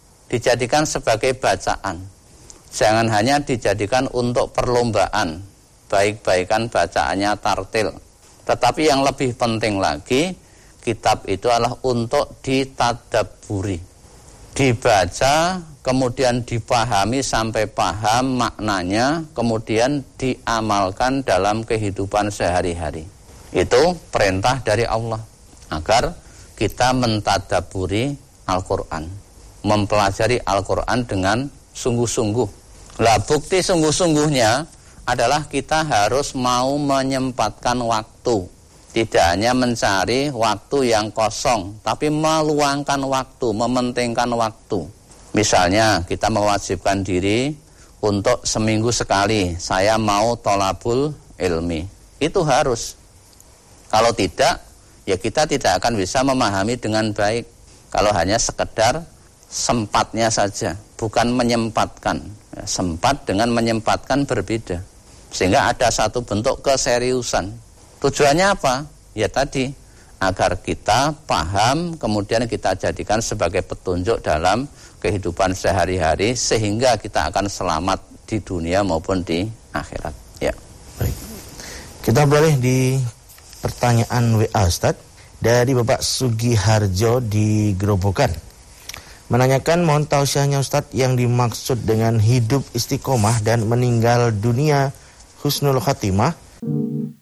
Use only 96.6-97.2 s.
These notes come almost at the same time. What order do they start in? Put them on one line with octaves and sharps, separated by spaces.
A#3 D3 G#3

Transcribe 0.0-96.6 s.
dijadikan sebagai bacaan jangan hanya dijadikan untuk perlombaan baik-baikan bacaannya tartil. Tetapi yang lebih penting lagi kitab itu adalah untuk ditadaburi dibaca kemudian dipahami sampai paham maknanya, kemudian diamalkan dalam kehidupan sehari-hari. Itu perintah dari Allah agar kita mentadaburi Al-Qur'an, mempelajari Al-Qur'an dengan sungguh-sungguh. Lah bukti sungguh-sungguhnya adalah kita harus mau menyempatkan waktu. Tidak hanya mencari waktu yang kosong, tapi meluangkan waktu, mementingkan waktu Misalnya kita mewajibkan diri untuk seminggu sekali saya mau tolabul ilmi. Itu harus. Kalau tidak, ya kita tidak akan bisa memahami dengan baik. Kalau hanya sekedar sempatnya saja, bukan menyempatkan. Ya, sempat dengan menyempatkan berbeda. Sehingga ada satu bentuk keseriusan. Tujuannya apa? Ya tadi, agar kita paham, kemudian kita jadikan sebagai petunjuk dalam kehidupan sehari-hari sehingga kita akan selamat di dunia maupun di akhirat. Ya. Baik. Kita boleh di pertanyaan WA Ustaz dari Bapak Sugiharjo di Gerobokan. Menanyakan mohon tausiahnya Ustaz yang dimaksud dengan hidup istiqomah dan meninggal dunia husnul khatimah